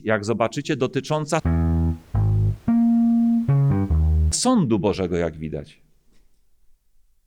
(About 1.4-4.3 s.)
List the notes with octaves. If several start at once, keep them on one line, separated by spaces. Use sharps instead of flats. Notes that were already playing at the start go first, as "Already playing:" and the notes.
E2
G#1
A#3
C#3
G2
D#2